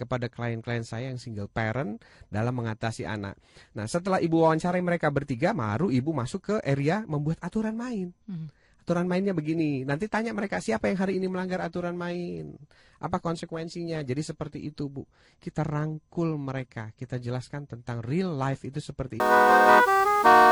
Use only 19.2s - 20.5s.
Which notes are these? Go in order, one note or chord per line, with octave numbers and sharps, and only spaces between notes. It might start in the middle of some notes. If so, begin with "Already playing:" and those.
Already playing: G#3 B3 D#4 F#4
B4
C5
B4
G4
G#4
A#3 D#4 F#4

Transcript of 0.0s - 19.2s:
kepada klien-klien saya yang single parent dalam mengatasi anak. Nah, setelah ibu wawancarai mereka bertiga, baru ibu masuk ke area membuat aturan main. Mhm. Aturan mainnya begini. Nanti tanya mereka siapa yang hari ini melanggar aturan main. Apa konsekuensinya? Jadi seperti itu, Bu. Kita rangkul mereka, kita jelaskan tentang real life itu seperti